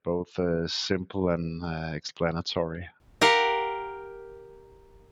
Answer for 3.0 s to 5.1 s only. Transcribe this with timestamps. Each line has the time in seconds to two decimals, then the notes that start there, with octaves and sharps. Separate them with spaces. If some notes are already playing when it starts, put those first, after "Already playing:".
3.21 G4 A#4 F5 F#5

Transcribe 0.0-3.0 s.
both simple and explanatory.